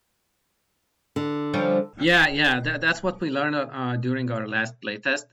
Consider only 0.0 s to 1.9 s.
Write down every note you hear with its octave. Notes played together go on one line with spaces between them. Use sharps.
D3
F3 G3 C#4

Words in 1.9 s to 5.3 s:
yeah, yeah. That, that's what we learned uh, during our last playtest.